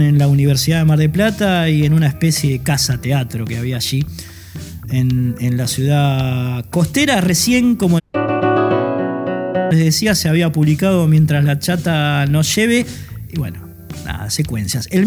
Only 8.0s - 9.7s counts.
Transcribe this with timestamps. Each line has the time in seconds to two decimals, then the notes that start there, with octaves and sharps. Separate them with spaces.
8.14 A2 D4 F#4
8.28 D4 F#4
8.42 A2 D4 F#4
8.56 E4 G#4
8.70 B2 C#4 E4
8.98 F#3
9.26 F#3
9.55 F#3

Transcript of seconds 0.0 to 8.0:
en la Universidad de Mar del Plata y en una especie de casa teatro que había allí. En, la ciudad costera, recién, como